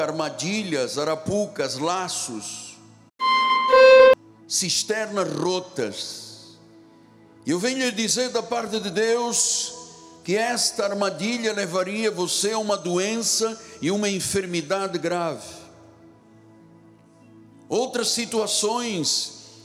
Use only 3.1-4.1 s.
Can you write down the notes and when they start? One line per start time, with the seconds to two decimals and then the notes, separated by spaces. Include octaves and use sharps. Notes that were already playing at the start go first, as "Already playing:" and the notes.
3.22 C6
3.70 C5